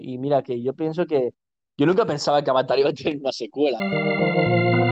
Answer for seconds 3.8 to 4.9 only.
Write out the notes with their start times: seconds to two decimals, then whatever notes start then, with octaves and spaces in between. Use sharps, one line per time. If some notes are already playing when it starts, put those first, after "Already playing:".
Already playing: G3 F5
3.92 D#3
4.19 F3
4.46 A#2
4.73 B3